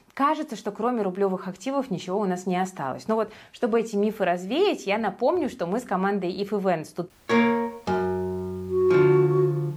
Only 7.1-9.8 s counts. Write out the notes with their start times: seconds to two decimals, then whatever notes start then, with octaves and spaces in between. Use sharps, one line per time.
7.29 A#3 A#4 C#5
7.87 F#2
8.69 F#4
8.90 D3 F3